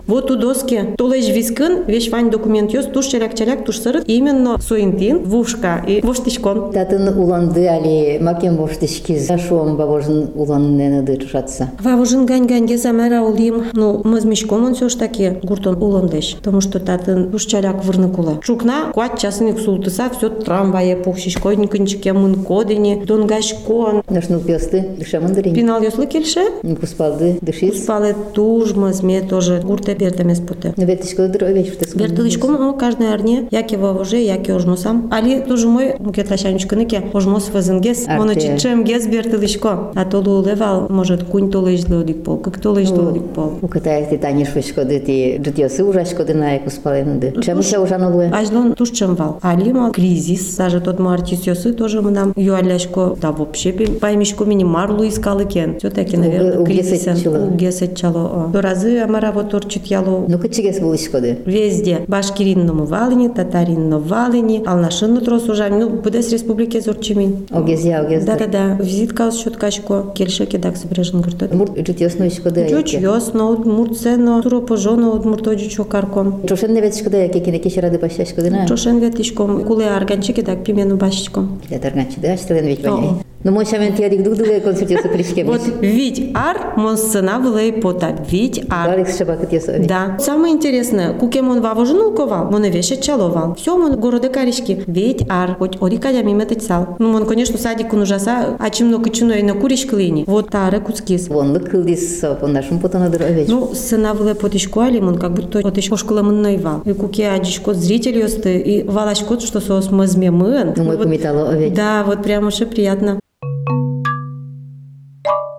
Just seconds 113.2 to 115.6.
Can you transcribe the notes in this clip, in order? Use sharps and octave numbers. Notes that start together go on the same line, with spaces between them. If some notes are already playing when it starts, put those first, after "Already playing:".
C#3
C#3 B3
D6 G#6
D5 D#5 G#5 B5 C#6 D6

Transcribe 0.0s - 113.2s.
Вот у доске, толеш вискын, вещь вань документ ёс, туш чаляк-чаляк, туш сырыт. Именно соинтин, вушка и воштычком. Татын уланды али макен боштышкиз. Шуом бабожын уланны ды тушатса. Вавужин гань-ганьге замера улим, ну, мы с мешком он все ж таки гуртон уландеш, потому что татын ушчаляк вырныкула. Шукна, куат часыник султыса, все трамвае пухшишкой, никончике мын кодини, донгашкон. Нашны илпёсты дышамын дырин. Пинал ёслы келше, Куспалды дышиз. спале тужмаз, мне тоже гурте бертемес путе. Но ветышко дыр овеч втес. Бертылышком, ну, каждый арне, яки вавуже, яки ожмосам. Али тоже мой, мукет лащанечка ныке, ожмос вазенгес, Арте. моно чичем гес бертылышко. А то левал, может, кунь то лежь лодик пол, как то лежь лодик пол. У катаях ти таниш вышкоды ти житьёсы ужашкоды на яку спален ды. Чему ся ужанулы? Ажлон туш чемвал. Алима кризис, даже тот мартис ёсы тоже мы нам юаляшко, да вообще поймишко мини марлу искал кен. Все-таки, наверное, У- у кризис. гесетчило. У гесетчало. До разы амара вот торчит яло Ну кычыгес булышкоды. Везде. Башкиринному валине, татаринно валине, алнашинно трос уже, ну, Будес республике зорчимин. Огез я огез. Да-да-да. Визитка с щеткачко, кельше кедак собережен гуртот. Мурт житьёсно ишкоды. Чуч ясно, от мурцено, туро пожоно, от муртоджичо карком. Чошен не ветышкоды яке кине кеш рады башашкоды на. Чошен ветишком, куле арганчи кедак пимену башечком. Я тарганчы да аштылен ведь О. Ну мой шамен тиадик дугдуле консультиосы пришке. Вот ведь ар, мон сцена влей пота, ведь ар. Да. Самое интересное, кукемон вавожину ковал, мон веше чаловал. Все, мон города каришки. Ведь ар, хоть орикадя мимо тецал. Ну, мон, конечно, садик он ужаса, а чем много чуно и на куриш клини. Вот таре куцкис. Вонлык кылдис по нашим потанадыр овеч. Ну, сцена влей потишку али, мон как будто вот еще школа мон наивал. И куке адишко зритель и валашко, что сос мазме мын. Ну мой Вот- кумитало овеч. Да, вот прям уж и